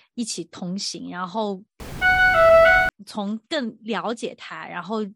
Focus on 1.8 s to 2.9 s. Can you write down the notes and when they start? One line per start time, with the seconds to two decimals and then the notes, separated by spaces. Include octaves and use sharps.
2.02 F#5
2.18 F#5
2.34 E5
2.50 E5
2.65 F#5